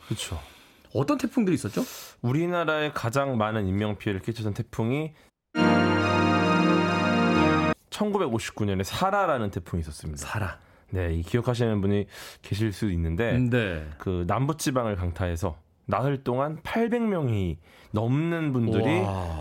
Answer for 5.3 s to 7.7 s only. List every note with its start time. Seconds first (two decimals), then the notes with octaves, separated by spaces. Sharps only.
5.54 G2 F3 A#3 D#4 F6
5.99 D#6
6.44 D#6
6.88 D#6
7.33 F2 D#3 A#3 D#4 D#6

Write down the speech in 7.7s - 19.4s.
1959년에 사라라는 태풍이 있었습니다. 사라. 네, 이 기억하시는 분이 계실 수 있는데 네. 그 남부 지방을 강타해서 나흘 동안 800명이 넘는 분들이 와.